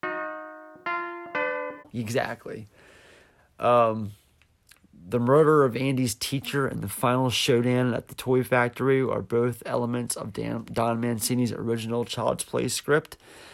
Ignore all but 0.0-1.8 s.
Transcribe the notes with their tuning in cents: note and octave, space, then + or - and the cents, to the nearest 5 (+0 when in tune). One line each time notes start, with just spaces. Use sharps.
D#4 +0 F#4 -35
F4 -20 A5 +45
D4 +0 B4 +40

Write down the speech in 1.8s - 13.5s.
Exactly. Um, the murder of Andy's teacher and the final showdown at the toy factory are both elements of Dan, Don Mancini's original Child's Play script